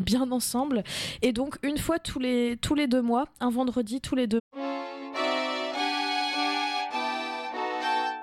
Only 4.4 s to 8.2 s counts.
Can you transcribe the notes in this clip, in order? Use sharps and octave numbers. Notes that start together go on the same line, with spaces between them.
C#4 F4 A4
C4 D#4 F#4 D5 E5
D4 G4 F#5 G#5
D4 G4
B3 E4 G4 G5 A5
B3 D#4 F#4 A4
G5 A5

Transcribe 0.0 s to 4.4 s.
bien ensemble. Et donc une fois tous les tous les deux mois un vendredi tous les deux